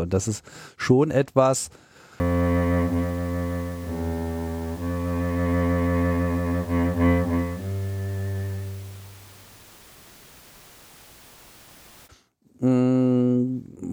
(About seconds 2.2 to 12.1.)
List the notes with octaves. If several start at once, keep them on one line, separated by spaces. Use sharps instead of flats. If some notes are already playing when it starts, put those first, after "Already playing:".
Already playing: F2
F2
E2
F2
F2
F2
F2
G2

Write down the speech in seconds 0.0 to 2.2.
Und das ist schon etwas,